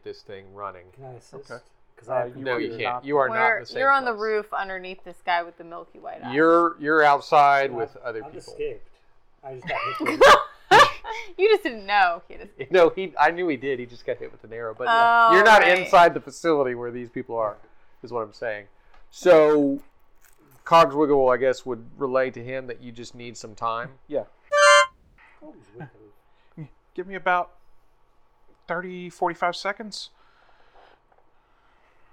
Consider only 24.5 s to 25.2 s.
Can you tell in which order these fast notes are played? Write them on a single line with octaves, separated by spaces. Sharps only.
D5 G6 F6 C6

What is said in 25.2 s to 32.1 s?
It was wicked. Give me about 30, 45 seconds.